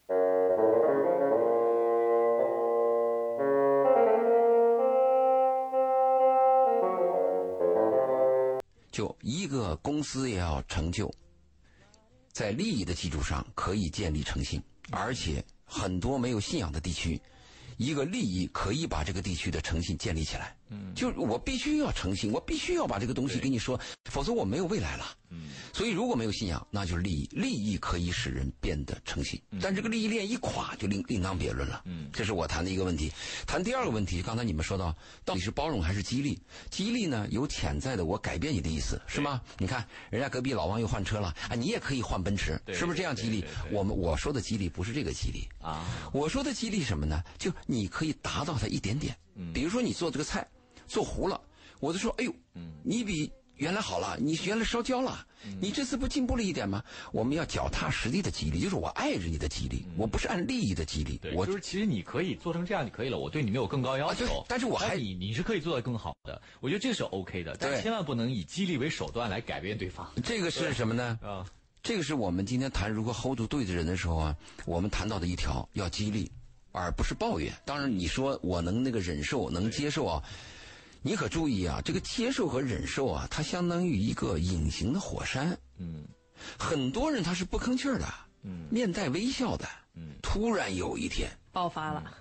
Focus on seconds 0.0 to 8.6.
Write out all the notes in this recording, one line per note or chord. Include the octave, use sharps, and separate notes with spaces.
F#2
F#2
A2
A2
A#2
D#3
C#3
F3
C#3
A2
A#2
C3
A#2
C#3
C4
A#3
A3
A#3
C4
C4
C4
A#3
F#3
F3
F#2
F2
A2
C3
C3